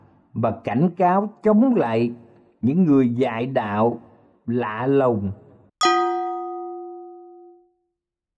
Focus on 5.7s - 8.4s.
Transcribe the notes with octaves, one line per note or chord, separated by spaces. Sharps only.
F4 F#5 D#6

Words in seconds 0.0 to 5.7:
và cảnh cáo chống lại những người dạy đạo lạ lùng